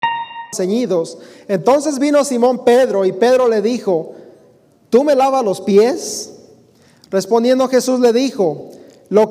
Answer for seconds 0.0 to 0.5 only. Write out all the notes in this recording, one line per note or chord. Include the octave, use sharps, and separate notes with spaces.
A#5